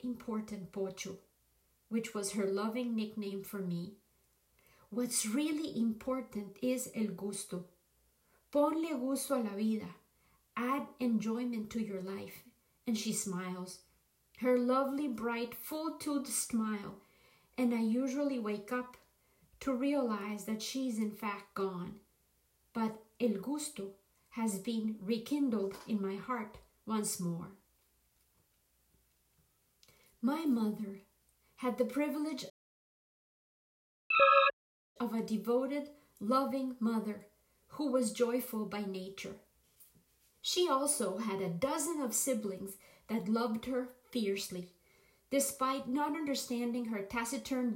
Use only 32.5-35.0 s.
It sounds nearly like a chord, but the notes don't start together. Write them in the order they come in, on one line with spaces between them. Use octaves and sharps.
E6 D#6 C#5